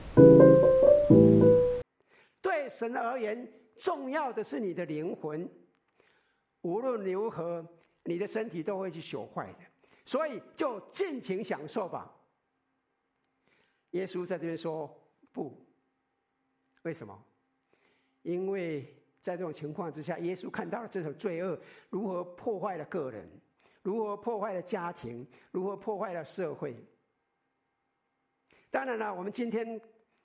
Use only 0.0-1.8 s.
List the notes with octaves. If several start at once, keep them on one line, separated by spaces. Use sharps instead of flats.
C#3 E3 G3 B4
C5
C5
C#5
D5
A2 E3 G3 B4
B4